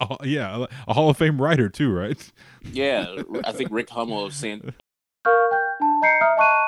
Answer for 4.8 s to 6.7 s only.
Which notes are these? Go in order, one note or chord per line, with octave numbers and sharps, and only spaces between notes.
A#4 F5 C#6 F6 G6
G5 G6
D4 A5
D#5 A#5 G6 C7 C#7
E5 A#5 D#6 F6
D#5 A5 C#6 F#6 D#7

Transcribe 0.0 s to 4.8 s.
Oh, yeah, a Hall of Fame writer too, right? Yeah, I think Rick Hummel of St.